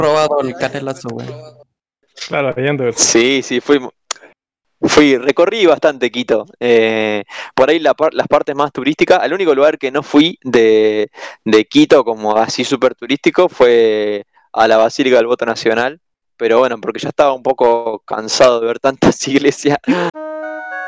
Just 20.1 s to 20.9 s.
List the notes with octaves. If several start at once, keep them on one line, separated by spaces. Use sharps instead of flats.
D#4
F#5
C#5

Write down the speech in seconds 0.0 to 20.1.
probado el canelazo, güey. Claro, ahí han de haber Sí, sí, fui, fui, recorrí bastante Quito. Eh, por ahí la par- las partes más turísticas, el único lugar que no fui de, de Quito como así súper turístico fue a la Basílica del Voto Nacional. Pero bueno, porque ya estaba un poco cansado de ver tantas iglesias,